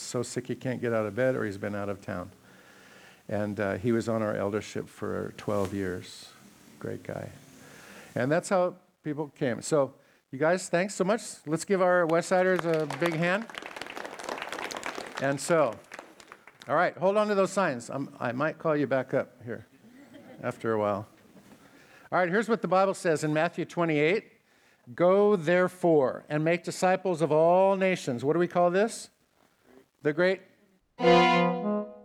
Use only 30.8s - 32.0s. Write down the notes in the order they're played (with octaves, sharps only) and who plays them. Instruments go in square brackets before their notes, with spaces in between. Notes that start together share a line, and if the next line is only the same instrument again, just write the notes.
[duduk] F3 [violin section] B3 F4 B4
[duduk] F3
G#3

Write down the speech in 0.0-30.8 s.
so sick he can't get out of bed or he's been out of town. And uh, he was on our eldership for 12 years. Great guy. And that's how people came. So you guys, thanks so much. Let's give our Westsiders a big hand. And so, all right, hold on to those signs. I'm, i might call you back up here after a while. All right, here's what the Bible says in Matthew 28 Go therefore and make disciples of all nations. What do we call this? The Great